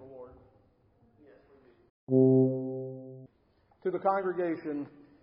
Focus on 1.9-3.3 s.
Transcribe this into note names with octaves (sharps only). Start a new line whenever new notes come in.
C3